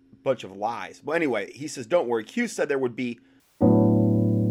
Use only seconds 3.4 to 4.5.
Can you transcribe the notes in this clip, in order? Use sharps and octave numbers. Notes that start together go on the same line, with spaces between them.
A2 F#3 B3 D4